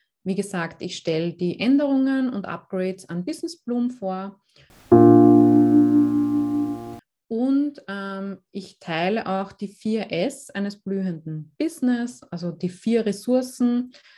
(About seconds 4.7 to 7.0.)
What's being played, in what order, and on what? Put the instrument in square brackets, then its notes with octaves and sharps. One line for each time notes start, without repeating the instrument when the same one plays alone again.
[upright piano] A#2 [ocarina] D4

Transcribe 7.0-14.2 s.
und ähm, ich teile auch die vier S eines blühenden Business, also die vier Ressourcen,